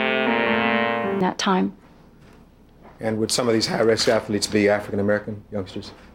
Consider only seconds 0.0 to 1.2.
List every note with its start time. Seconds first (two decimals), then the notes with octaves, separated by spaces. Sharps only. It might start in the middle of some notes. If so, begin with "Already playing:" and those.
Already playing: C3 A3
0.27 A#2 A#3
0.47 A3
1.04 G3